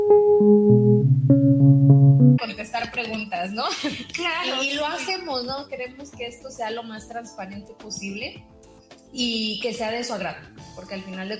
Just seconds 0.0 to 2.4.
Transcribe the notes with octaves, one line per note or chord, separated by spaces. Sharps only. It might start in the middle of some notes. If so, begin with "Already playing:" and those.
Already playing: G#4
G#4
G#3
B2
C#3
C#4
C#3
C#3
B3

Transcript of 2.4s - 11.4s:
contestar preguntas, ¿no? Claro. Y, lo hacemos, ¿no? Queremos que esto sea lo más transparente posible y que sea de su agrado, porque al final de